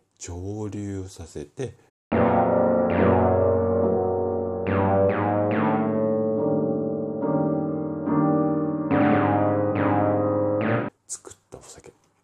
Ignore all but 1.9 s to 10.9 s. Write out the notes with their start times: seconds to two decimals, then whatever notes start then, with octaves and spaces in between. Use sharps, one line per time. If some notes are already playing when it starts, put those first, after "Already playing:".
2.12 A#1 F2 A#2 F#3 B3 E4
2.90 F2
2.97 A#1 F#2 A#2 F#3 B3 E4
3.82 A#1 A#2 F#3 B3 E4
4.67 A#1 G2 A#2 F#3 B3 E4
5.09 G#2
5.51 F#2 A2 D#3 G3 A#3 D4
6.37 F#2 D#3 G3 A#3 D4
7.21 F#2 D#3 G3 A#3 D4
8.05 F#2 D#3 G3 A#3 D4
8.90 F2 G#2 D3 G3
9.00 A2
9.11 G#2
9.75 F2 G#2 D3 G3
10.60 A2 D3 G3
10.68 A#2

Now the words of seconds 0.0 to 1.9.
蒸留させて